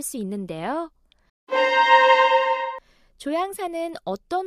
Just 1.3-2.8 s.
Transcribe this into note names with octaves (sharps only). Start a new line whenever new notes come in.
C5 A#5